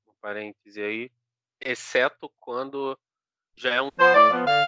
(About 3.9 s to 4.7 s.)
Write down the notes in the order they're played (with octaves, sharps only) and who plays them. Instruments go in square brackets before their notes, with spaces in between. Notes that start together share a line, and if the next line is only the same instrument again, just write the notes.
[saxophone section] F3 B3 C5
A2 D5
F3 B3
D3 F5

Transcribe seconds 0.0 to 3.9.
um parêntese aí, exceto quando já é um